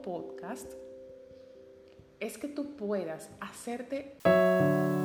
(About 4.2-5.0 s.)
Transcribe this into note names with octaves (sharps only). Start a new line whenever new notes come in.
F#3 C#5 E5
D3